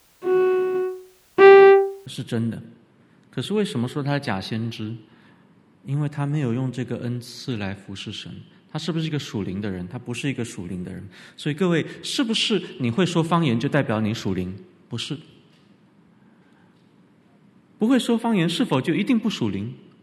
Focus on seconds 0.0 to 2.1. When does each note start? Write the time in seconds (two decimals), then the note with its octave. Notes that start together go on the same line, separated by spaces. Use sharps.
0.25 F#4
1.39 G4